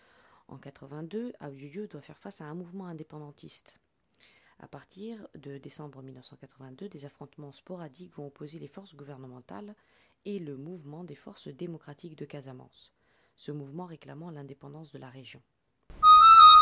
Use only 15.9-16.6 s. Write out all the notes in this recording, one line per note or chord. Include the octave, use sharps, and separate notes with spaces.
D#6
E6
D#6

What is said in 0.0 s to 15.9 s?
En 82, Abdou doit faire face à un mouvement indépendantiste. À partir de décembre 1982, des affrontements sporadiques vont opposer les forces gouvernementales et le mouvement des forces démocratiques de Casamance, ce mouvement réclamant l'indépendance de la région.